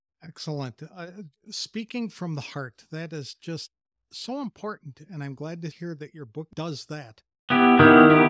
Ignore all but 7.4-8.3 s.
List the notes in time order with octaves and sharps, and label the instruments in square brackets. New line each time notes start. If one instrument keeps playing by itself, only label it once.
[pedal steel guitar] B3 E4 G4
[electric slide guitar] D#3 [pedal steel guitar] B3 E4 G4
[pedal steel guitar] B3 E4 G4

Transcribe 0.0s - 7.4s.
excellent. Uh, speaking from the heart, that is just so important, and I'm glad to hear that your book does that.